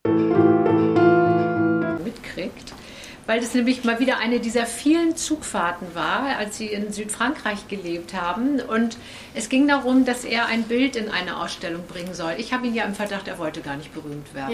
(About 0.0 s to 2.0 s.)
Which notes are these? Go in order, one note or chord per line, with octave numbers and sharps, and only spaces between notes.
A2 E3 A4
F4
A2 E3 G4
A2 E3 A4
A2 E3 F4
A2 E3
A2 E3
E4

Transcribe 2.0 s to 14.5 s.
mitkriegt. Weil das nämlich mal wieder eine dieser vielen Zugfahrten war, als sie in Südfrankreich gelebt haben. Und es ging darum, dass er ein Bild in eine Ausstellung bringen soll. Ich habe ihn ja im Verdacht, er wollte gar nicht berühmt werden.